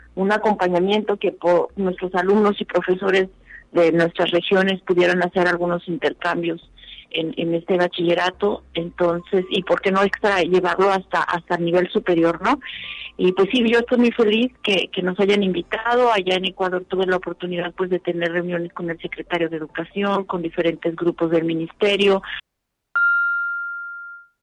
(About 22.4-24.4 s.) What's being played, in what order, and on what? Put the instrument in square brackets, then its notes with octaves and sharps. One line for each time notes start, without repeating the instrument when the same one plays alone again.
[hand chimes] F6